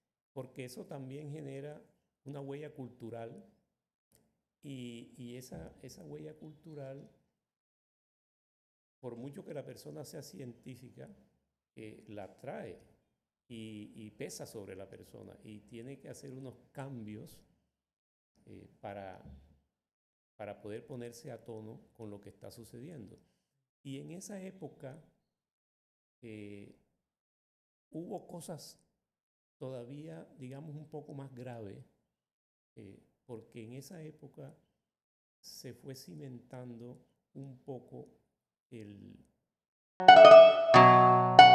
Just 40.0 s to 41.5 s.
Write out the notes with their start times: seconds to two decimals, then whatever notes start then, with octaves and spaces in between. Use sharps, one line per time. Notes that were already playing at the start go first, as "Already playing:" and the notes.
Already playing: F#3
40.08 F#5
40.16 E5
40.25 D#5
40.31 E5
40.74 B2 F#3
41.39 F#5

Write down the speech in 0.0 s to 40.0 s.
porque eso también genera una huella cultural y, esa, esa huella cultural, por mucho que la persona sea científica, eh, la trae y, pesa sobre la persona y tiene que hacer unos cambios eh, para, para poder ponerse a tono con lo que está sucediendo. Y en esa época eh, hubo cosas todavía, digamos, un poco más graves, eh, porque en esa época se fue cimentando un poco el,